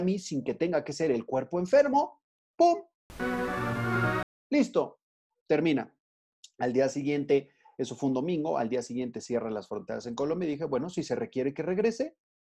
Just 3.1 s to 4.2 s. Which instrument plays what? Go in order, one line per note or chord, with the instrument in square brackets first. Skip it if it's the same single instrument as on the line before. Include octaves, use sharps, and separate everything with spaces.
[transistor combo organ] F#3 B3
F#3
D4
A#2
A#2 F4
F#4
F#3 F4
D#4